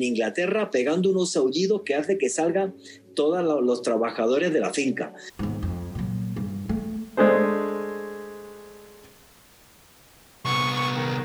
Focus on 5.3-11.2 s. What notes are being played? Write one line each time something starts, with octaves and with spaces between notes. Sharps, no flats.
D#2 G#2
F2
A#2 F#3
G2
A3
G#3 A3 D4 G#4 C5
C2 B3 C#6
D#3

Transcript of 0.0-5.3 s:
Inglaterra pegando unos aullidos que hace que salgan todos los, trabajadores de la finca.